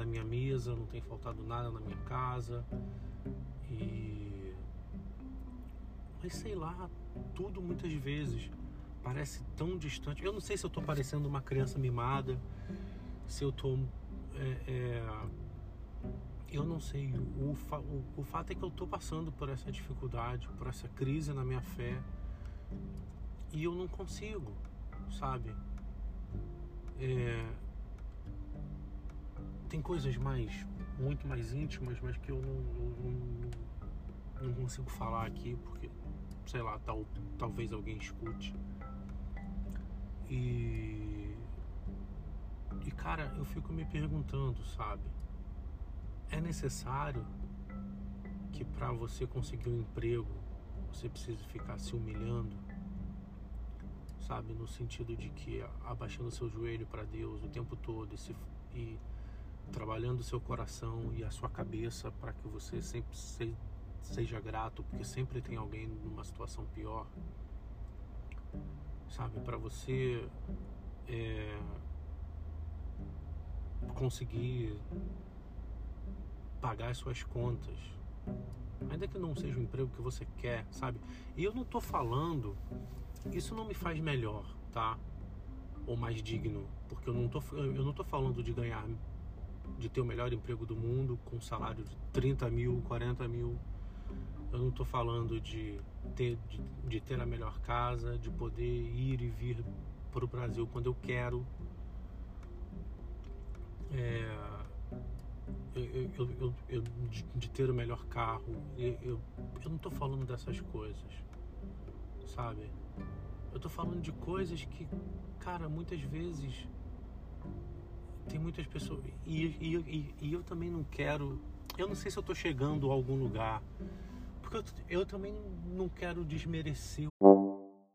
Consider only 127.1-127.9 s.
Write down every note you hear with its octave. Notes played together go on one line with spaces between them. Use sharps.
G2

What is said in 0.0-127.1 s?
minha mesa, não tem faltado nada na minha casa. E. Mas sei lá, tudo muitas vezes parece tão distante. Eu não sei se eu estou parecendo uma criança mimada, se eu estou. É, é... eu não sei. O, fa... o, fato é que eu estou passando por essa dificuldade, por essa crise na minha fé. E eu não consigo, sabe? É, tem coisas mais muito mais íntimas, mas que eu não, não, não, consigo falar aqui porque sei lá, tal, talvez alguém escute. E e cara, eu fico me perguntando, sabe? É necessário que para você conseguir um emprego você precise ficar se humilhando? Sabe, no sentido de que abaixando seu joelho para Deus o tempo todo e, se, e trabalhando o seu coração e a sua cabeça para que você sempre seja grato, porque sempre tem alguém numa situação pior, sabe? Para você é, conseguir pagar as suas contas, ainda que não seja o emprego que você quer, sabe? E eu não tô falando, isso não me faz melhor, tá? Ou mais digno, porque eu não tô, eu não tô falando de ganhar de ter o melhor emprego do mundo com salário de 30 mil, 40 mil. Eu não estou falando de ter, de, de, ter a melhor casa, de poder ir e vir para o Brasil quando eu quero. É, eu, eu, eu, eu de, de, ter o melhor carro. Eu, eu, não estou falando dessas coisas, sabe? Eu estou falando de coisas que, cara, muitas vezes tem muitas pessoas. E, e, e, e, eu também não quero. Eu não sei se eu estou chegando a algum lugar. Porque eu, eu também não quero desmerecer